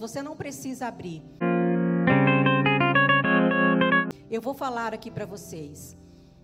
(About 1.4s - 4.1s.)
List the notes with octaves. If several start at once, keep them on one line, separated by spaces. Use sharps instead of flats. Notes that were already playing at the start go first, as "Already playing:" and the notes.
Already playing: F3 A#3 C#4 F4
C#3 G3 C4
C5
C5
G#4
F4
C#5
C#5
F3 G#3 C4 C#5
C#5
C5
C#5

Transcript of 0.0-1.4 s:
Você não precisa abrir,